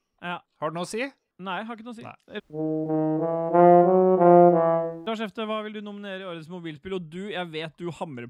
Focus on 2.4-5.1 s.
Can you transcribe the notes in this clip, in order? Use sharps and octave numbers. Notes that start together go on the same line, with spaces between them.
D#3
D#3
E3
F3
F#3
F3
E3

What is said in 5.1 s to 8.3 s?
Lars Efte, hva vil du nominere i årets mobilspill? Og du, jeg vet du hamrer